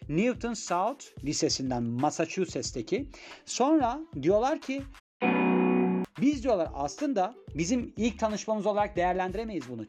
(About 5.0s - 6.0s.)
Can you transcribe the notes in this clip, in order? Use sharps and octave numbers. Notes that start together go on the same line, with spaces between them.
F#2 B2 B3